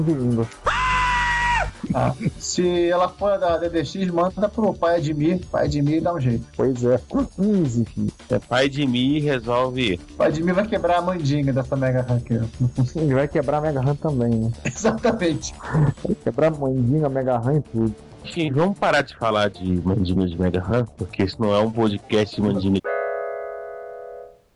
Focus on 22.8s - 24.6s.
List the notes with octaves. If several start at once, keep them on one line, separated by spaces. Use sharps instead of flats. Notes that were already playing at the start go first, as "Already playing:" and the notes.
G#4 B4 C#5 D5 E5 F5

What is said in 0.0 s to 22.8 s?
de Windows. Ah, se ela for da DDX, manda pro pai Admir. Pai Admir dá um jeito. Pois é, easy, filho. É pai de mim resolve. Pai Admir vai quebrar a mandinga dessa Mega Hacker. Ele vai quebrar a Mega RAM também, né? Exatamente. Vai quebrar a mandinga, Mega RAM e tudo. Enfim, vamos parar de falar de mandinga de Mega RAM, porque isso não é um podcast de mandinga